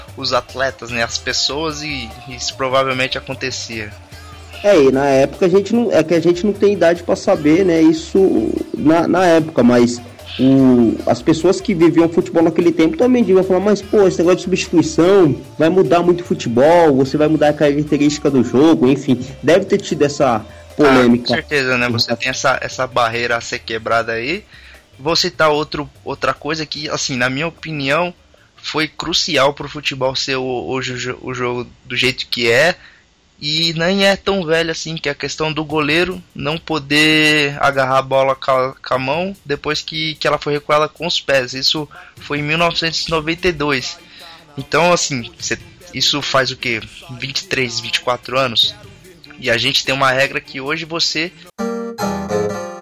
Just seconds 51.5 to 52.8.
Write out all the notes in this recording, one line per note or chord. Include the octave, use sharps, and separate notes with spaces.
G3 A#3
E2 G3 D#4 F4 A4 G#5
F2 G#2 F3 E4
F3 G3